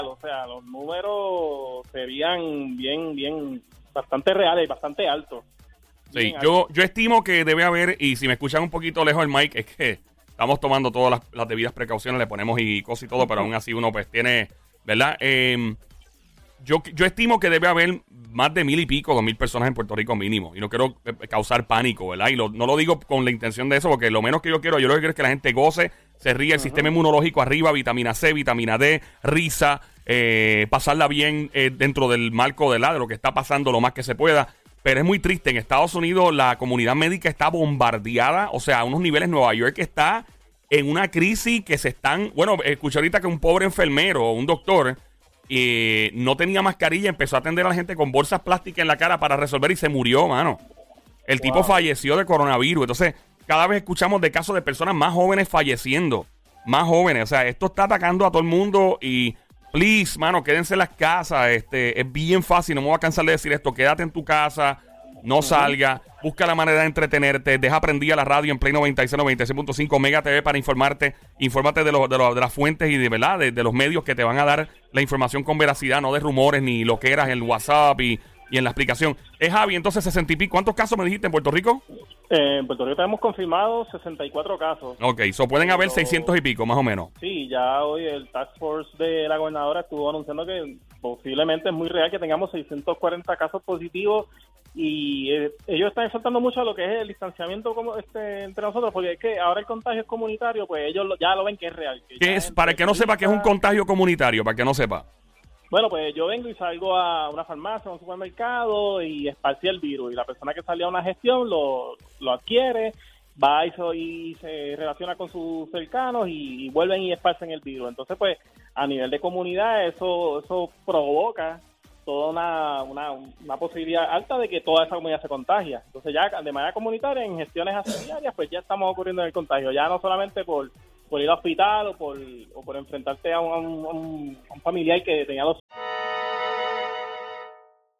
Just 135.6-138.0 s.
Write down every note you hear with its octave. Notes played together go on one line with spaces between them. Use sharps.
A4 B4 D#5 F#5 A#5